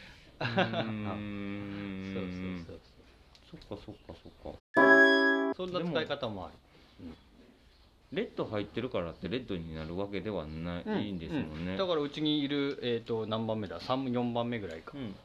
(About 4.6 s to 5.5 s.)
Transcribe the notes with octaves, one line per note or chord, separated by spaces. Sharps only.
C#4 E4 G4 G#6